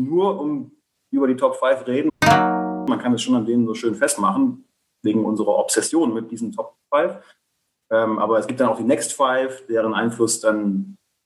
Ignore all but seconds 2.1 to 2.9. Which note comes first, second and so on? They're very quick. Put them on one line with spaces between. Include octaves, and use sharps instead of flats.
D#4 A#3 F#3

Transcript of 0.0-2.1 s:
nur um über die Top 5 reden.